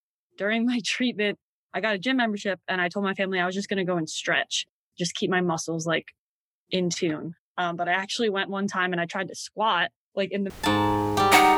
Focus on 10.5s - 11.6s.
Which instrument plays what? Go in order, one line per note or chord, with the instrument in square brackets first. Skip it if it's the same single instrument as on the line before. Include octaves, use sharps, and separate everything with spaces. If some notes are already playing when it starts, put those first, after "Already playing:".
[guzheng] G#2 A5
G3 G4
[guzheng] D#4 [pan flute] F#5